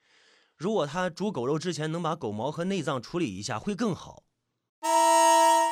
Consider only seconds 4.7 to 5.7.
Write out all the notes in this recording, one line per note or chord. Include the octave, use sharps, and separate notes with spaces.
E4 A#5